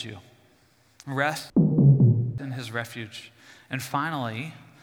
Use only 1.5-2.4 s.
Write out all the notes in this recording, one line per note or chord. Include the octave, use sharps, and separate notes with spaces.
D#3
C#3
A#2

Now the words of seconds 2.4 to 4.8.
in his refuge. And finally,